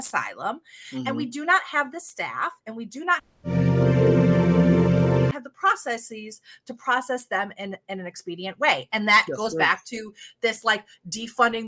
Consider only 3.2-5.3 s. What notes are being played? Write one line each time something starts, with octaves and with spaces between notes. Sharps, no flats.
E2 C3 F3 A#4 D5
A4 C5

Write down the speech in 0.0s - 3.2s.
asylum mm-hmm. and we mm-hmm. do not have the staff and we do not